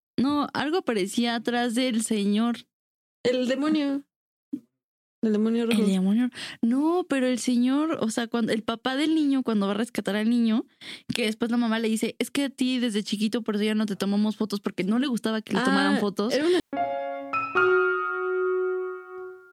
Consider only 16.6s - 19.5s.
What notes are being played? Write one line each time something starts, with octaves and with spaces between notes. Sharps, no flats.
C#4 F5
E6 D#7
F#4 D#6 F6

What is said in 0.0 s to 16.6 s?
No, algo aparecía atrás del señor. El demonio. El demonio rojo. El demonio. No, pero el señor, o sea, cuando el papá del niño, cuando va a rescatar al niño, que después la mamá le dice, es que a ti desde chiquito por eso ya no te tomamos fotos porque no le gustaba que le tomaran Ah, fotos Era una